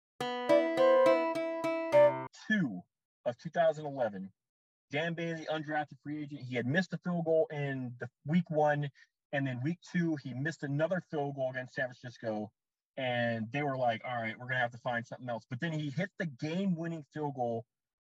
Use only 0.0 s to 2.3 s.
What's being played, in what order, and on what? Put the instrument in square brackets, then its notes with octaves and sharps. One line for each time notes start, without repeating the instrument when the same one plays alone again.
[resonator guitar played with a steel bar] B3
[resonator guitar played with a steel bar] E4 [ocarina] D5
[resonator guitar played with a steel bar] B3 [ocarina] C5
[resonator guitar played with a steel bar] E4
E4
E4
[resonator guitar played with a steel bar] C3 [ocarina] D5